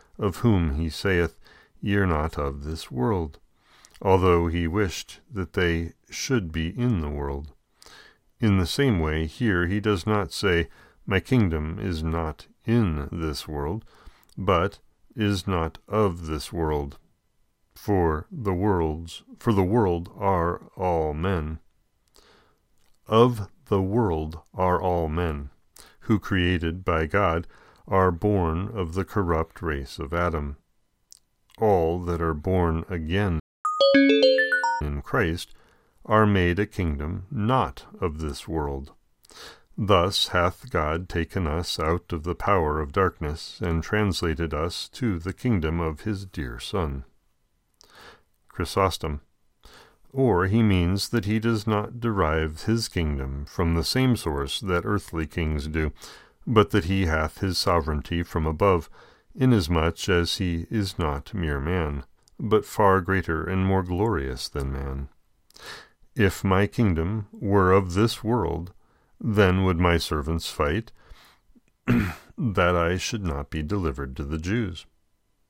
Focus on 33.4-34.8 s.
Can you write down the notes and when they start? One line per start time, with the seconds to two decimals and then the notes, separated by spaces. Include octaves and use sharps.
33.65 D#6
33.81 C#5
33.94 C#4
34.09 A4
34.23 C5
34.38 A6
34.52 F#6
34.63 A#5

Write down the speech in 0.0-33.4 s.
of whom he saith, Ye are not of this world? Although he wished that they should be in the world. In the same way, here he does not say, My kingdom is not in this world, but is not of this world. For the worlds, for the world are all men. Of the world are all men, who, created by God, are born of the corrupt race of Adam. All that are born again